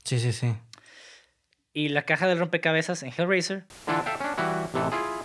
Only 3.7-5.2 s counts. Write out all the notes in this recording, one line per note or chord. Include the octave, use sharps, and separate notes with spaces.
D3 E3 D4 E4 F4 A4
A4 E5 F5 G5
C#4 D4
E3 G3 E4 F#4
A1 C3 E3 A4
E4 F4 G#4